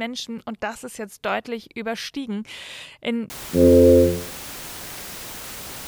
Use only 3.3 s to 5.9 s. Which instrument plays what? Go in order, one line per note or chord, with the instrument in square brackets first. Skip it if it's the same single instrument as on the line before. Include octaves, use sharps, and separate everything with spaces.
[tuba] F2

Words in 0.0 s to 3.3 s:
Menschen und das ist jetzt deutlich überstiegen in